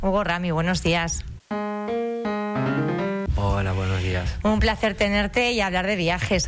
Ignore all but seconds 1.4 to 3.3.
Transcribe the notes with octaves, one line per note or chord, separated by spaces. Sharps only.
G#3
A#3
G#3
C3
C#3
D#3
F3
G3